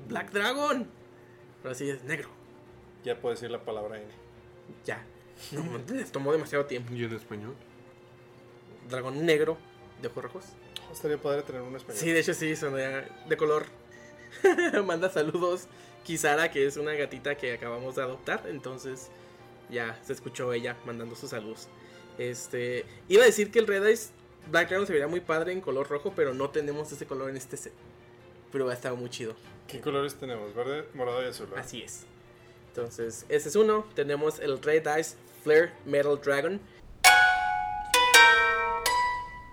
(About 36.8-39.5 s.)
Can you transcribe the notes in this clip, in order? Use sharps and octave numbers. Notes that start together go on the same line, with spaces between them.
F#5 G#5 C#6 F#6
B4
A3 A#4 A#5 G6
B5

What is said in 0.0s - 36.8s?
Black Dragon. Ahora sí es negro. Ya puedo decir la palabra N. Ya. No, les tomó demasiado tiempo. ¿Y en español? Dragón negro de ojos rojos. Oh, estaría padre tener un español. Sí, de hecho sí, son de, de color. Manda saludos Kisara, que es una gatita que acabamos de adoptar. Entonces ya se escuchó ella mandando sus saludos. Este, iba a decir que el Red Eyes Black Dragon se vería muy padre en color rojo, pero no tenemos ese color en este set. Pero ha estado muy chido. ¿Qué colores tenemos? Verde, morado y azul. Así es. Entonces, ese es uno. Tenemos el Red Eyes Flare Metal Dragon,